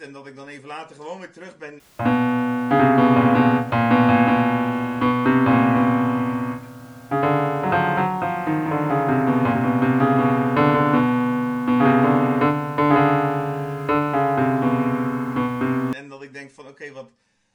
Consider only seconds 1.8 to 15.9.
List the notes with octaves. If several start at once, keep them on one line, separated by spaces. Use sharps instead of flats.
A#2
B2
C#3
C3
B2
A#2
B2
A#2
B2
A#2
B2
B2
C3
A#2
B2
B2
C#3
D3
F#3
F3
F#3
F3
D#3
D#3
D3
C#3
C3
B2
A#2
C3
B2
C3
C#3
B2
D3
D3
B2
B2
C#3
C3
D3
D3
D3
C#3
D3
D3
C#3
C3
B2
B2
C3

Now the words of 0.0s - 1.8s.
En dat ik dan even later gewoon weer terug ben.